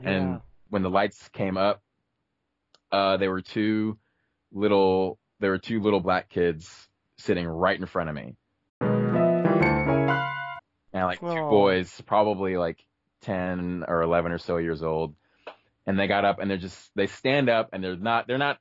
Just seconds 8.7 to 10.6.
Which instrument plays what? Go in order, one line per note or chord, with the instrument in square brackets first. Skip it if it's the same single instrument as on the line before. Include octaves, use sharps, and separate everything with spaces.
[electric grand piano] B2 D#3 F#3 G#3 B3
F3 B3 D#5 E5
D#3 E3 G3 F4
D2 E3 C5 A5 C#7
C#3 E4 A#4 C#5 G#5
F5 B5 C6 F6 F#6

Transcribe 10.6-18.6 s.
And like two boys, probably like ten or eleven or so years old. And they got up and they're just they stand up and they're not they're not